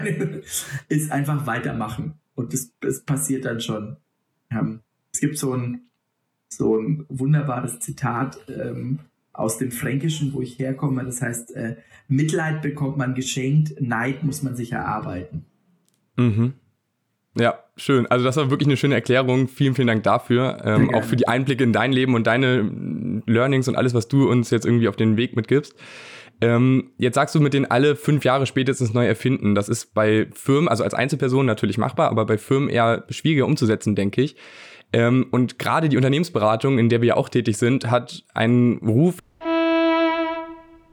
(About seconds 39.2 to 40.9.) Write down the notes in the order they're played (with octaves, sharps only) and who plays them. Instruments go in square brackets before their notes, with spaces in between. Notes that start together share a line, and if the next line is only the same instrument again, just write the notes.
[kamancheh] E4